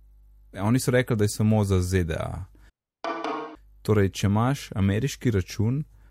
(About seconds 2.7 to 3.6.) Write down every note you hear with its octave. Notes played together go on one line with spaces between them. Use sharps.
E3
D#3